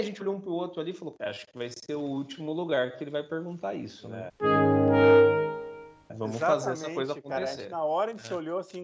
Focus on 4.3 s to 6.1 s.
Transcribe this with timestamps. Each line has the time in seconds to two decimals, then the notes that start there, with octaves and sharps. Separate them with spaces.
4.42 G#2 D#3 G#3 C#4 G#4
4.90 A#4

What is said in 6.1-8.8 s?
É, Vamos fazer essa coisa acontecer. Cara, na hora a gente é. olhou assim,